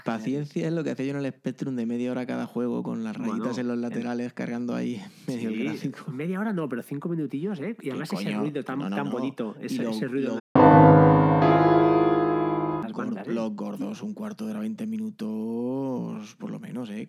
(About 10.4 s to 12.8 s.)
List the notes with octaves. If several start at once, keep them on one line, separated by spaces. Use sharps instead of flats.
G#1 C#3 B4 F5 A5
E4 F4 G#4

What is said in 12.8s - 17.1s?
las bandas. ¿eh? Los gordos, un cuarto de hora, 20 minutos, por lo menos, ¿eh?